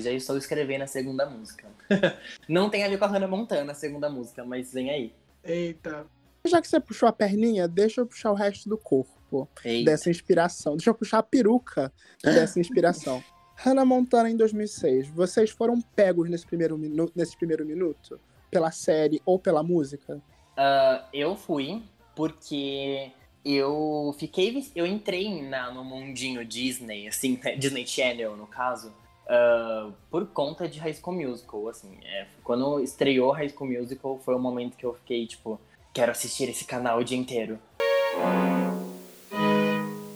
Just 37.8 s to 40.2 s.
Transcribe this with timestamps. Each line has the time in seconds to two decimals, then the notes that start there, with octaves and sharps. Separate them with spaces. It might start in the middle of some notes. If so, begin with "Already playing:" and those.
Already playing: A#4 C#5
38.16 F2 C#3 F#3 B3
39.33 G#2 D#3 G#3 B4 D#5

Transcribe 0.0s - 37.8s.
Já estou escrevendo a segunda música. Não tem a ver com a Hannah Montana, a segunda música, mas vem aí. Eita. Já que você puxou a perninha, deixa eu puxar o resto do corpo Eita. dessa inspiração. Deixa eu puxar a peruca dessa inspiração. Hannah Montana em 2006. Vocês foram pegos nesse primeiro, minu nesse primeiro minuto? Pela série ou pela música? Uh, eu fui, porque eu fiquei. Eu entrei na, no mundinho Disney, assim, né, Disney Channel, no caso, uh, por conta de High School Musical. Assim, é, quando estreou High School Musical, foi o momento que eu fiquei, tipo, quero assistir esse canal o dia inteiro.